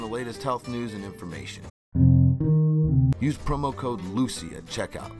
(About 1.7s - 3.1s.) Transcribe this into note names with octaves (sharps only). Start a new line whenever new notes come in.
F2 C3
D#3
D2 C3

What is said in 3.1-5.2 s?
Use promo code LUCY at checkout.